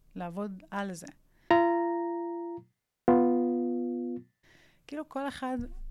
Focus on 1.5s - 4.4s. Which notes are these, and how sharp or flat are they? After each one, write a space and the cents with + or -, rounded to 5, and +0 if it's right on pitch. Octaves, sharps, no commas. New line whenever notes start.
F4 -40 A#5 +0
B3 +0 F4 +0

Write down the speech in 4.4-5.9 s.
כאילו כל אחד,